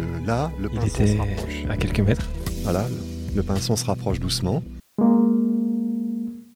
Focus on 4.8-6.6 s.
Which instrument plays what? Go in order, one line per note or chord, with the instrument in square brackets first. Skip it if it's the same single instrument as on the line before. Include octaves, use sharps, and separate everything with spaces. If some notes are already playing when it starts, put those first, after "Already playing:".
[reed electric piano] G#3 A#3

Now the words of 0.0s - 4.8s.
euh, là, le pinson se rapproche. À quelques mètres. Voilà, le, pinson se rapproche doucement.